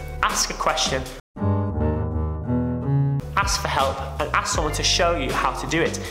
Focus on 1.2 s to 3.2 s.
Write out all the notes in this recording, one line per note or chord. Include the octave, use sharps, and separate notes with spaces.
G2 G#3
D#2 G#2
D#2
E2 B2
C#3